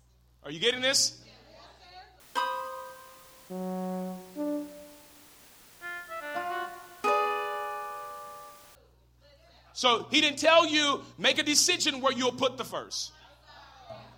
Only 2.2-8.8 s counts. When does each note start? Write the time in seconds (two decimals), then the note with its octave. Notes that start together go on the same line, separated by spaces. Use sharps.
2.35 C5 B5 D#6
3.50 F#3
4.36 D4
5.82 F4
6.10 E5
6.21 D4
6.34 F4 F5
6.50 F#4
7.04 G#4 B4 D5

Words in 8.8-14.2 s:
So he didn't tell you, make a decision where you'll put the first.